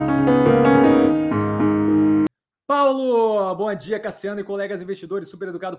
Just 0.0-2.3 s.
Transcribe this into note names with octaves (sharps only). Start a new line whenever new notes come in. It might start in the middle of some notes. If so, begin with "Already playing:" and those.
Already playing: C#2 D#4
C#4
C#3
B3
C#2 A#3
C#4
C#3
D#4
D#3
G#2
G#2
D#3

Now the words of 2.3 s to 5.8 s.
Paulo, bom dia, Cassiano e colegas investidores, super educado.